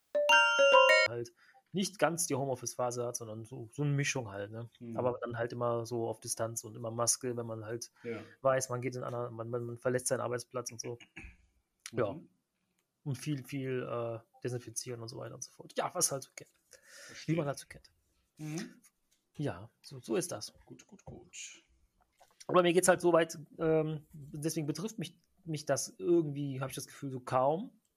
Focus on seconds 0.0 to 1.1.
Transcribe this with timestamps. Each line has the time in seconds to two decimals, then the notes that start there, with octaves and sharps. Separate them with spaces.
0.15 D5
0.29 A#5 F6 G6 F7
0.59 C#5
0.72 C5 B5 C6
0.89 D#5 A#6 C#7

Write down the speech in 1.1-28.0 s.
halt nicht ganz die Homeoffice-Phase hat, sondern so, so eine Mischung halt, ne? Mhm. Aber dann halt immer so auf Distanz und immer Maske, wenn man halt Ja. weiß, man geht in einer, man, man, man verlässt seinen Arbeitsplatz und so. Ja. Mhm. Und viel, viel äh, desinfizieren und so weiter und so fort. Ja, was halt so kennt. Wie man halt so kennt. Mhm. Ja, so, so ist das. Gut, gut, gut. Aber mir geht's halt so weit, ähm, deswegen betrifft mich, mich das irgendwie, habe ich das Gefühl, so kaum.